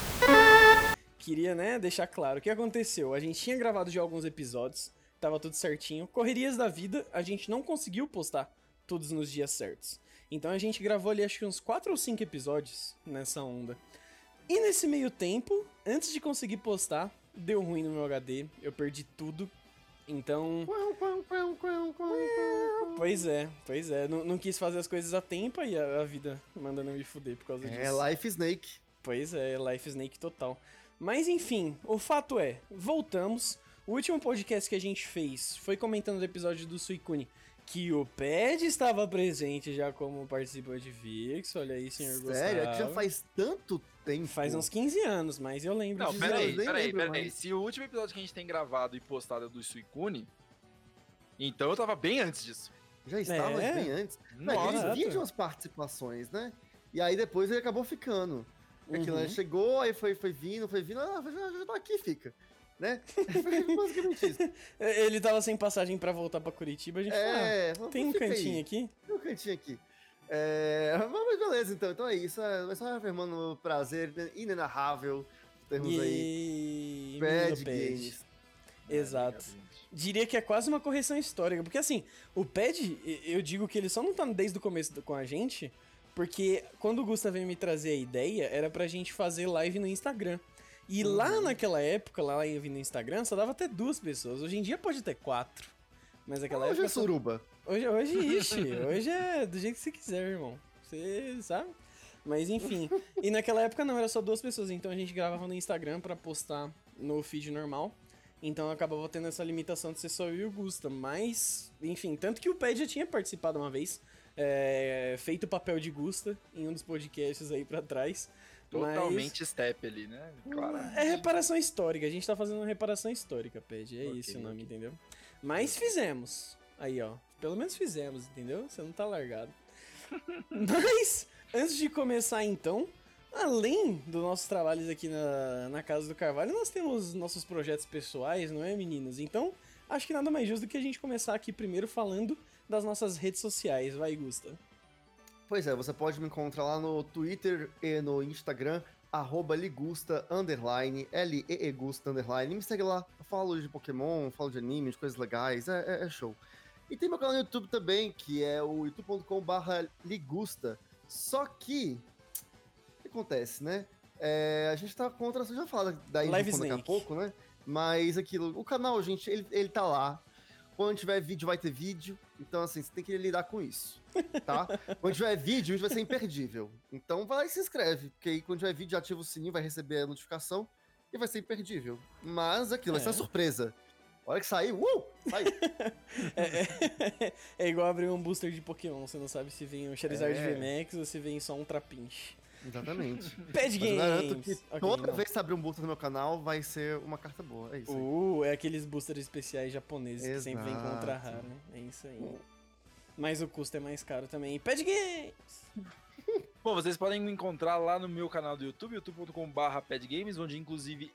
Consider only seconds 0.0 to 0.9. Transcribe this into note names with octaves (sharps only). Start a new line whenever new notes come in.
B4
C#4
A4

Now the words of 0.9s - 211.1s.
queria, né, deixar claro o que aconteceu. A gente tinha gravado já alguns episódios, tava tudo certinho. Correrias da vida, a gente não conseguiu postar todos nos dias certos. Então a gente gravou ali acho que uns 4 ou 5 episódios nessa onda. E nesse meio tempo, antes de conseguir postar, deu ruim no meu HD, eu perdi tudo. Então, pois é, pois é, não, não quis fazer as coisas a tempo e a, a vida mandando me fuder por causa disso. É Life Snake. Pois é, Life Snake total. Mas enfim, o fato é, voltamos. O último podcast que a gente fez foi comentando o episódio do Suicune, que o Ped estava presente já como participante fixo. Olha aí, senhor Sério, é que já Gustavo. faz tanto tempo. Faz uns 15 anos, mas eu lembro Não, disso peraí, peraí, peraí. Se o último episódio que a gente tem gravado e postado é do Suicune, então eu tava bem antes disso. Já estava É. bem antes. Não, Nossa, ele exato. vinha de umas participações, né? E aí depois ele acabou ficando. Aquilo, Uhum. né? Chegou, aí foi, foi vindo, foi vindo, ah, já, já aqui, fica. Né? Foi basicamente isso. Ele tava sem passagem pra voltar pra Curitiba, a gente falou, É, ah, falou, tem um fica aí. cantinho aqui? Tem um cantinho aqui. É, mas beleza, então. Então é isso. É só afirmando o prazer inenarrável que temos aí. E... Bad. Games. Exato. Diria que é quase uma correção histórica, porque assim, o Pad, eu digo que ele só não tá desde o começo com a gente, porque quando o Gusta veio me trazer a ideia, era pra gente fazer live no Instagram. E lá naquela época, lá no Instagram, só dava até duas pessoas. Hoje em dia pode ter quatro. Mas naquela Hoje época. é só- suruba. Hoje, hoje, ixi, hoje é do jeito que você quiser, irmão. Você sabe? Mas enfim. E naquela época não, era só duas pessoas. Então a gente gravava no Instagram pra postar no feed normal. Então acabava tendo essa limitação de ser só eu e o Gusta. Mas, enfim, tanto que o Ped já tinha participado uma vez. É, feito o papel de Gusta em um dos podcasts aí pra trás. Mas Totalmente step ali, né? Claro. é reparação histórica. A gente tá fazendo uma reparação histórica, Ped. É Ok, isso o nome, ok. entendeu? Mas fizemos. Aí, ó. Pelo menos fizemos, entendeu? Você não tá largado. Mas, antes de começar então, além dos nossos trabalhos aqui na, na Casa do Carvalho, nós temos nossos projetos pessoais, não é, meninos? Então, acho que nada mais justo do que a gente começar aqui primeiro falando das nossas redes sociais. Vai, Gusta. Pois é, você pode me encontrar lá no Twitter e no Instagram, arroba ligusta, underline, L-E-E Gusta, underline. Me segue lá, eu falo de Pokémon, falo de anime, de coisas legais, é, é- é show. E tem meu canal no YouTube também, que é o youtube.com barra ligusta. Só que, o que acontece, né? É, a gente tá contra, você já fala da Live daqui a pouco, né? Mas aquilo, o canal, gente, ele, ele tá lá. Quando tiver vídeo, vai ter vídeo. Então, assim, você tem que lidar com isso, tá? quando tiver vídeo, vai ser imperdível. Então, vai lá e se inscreve. Porque aí, quando tiver vídeo, ativa o sininho, vai receber a notificação e vai ser imperdível. Mas aquilo, vai ser É. uma surpresa. A hora que sair, uh! Sai! É, é- é igual abrir um booster de Pokémon, você não sabe se vem um Charizard É. VMAX ou se vem só um Trapinch. Exatamente. Pad eu garanto Games! que Ok, toda não. vez que você abrir um booster no meu canal, vai ser uma carta boa. É isso aí. Uh, é aqueles boosters especiais japoneses que sempre vem Exato. contra rara. É isso aí. Mas o custo é mais caro também. Pad Games! Bom, vocês podem me encontrar lá no meu canal do YouTube, youtube.com.br padgames, onde inclusive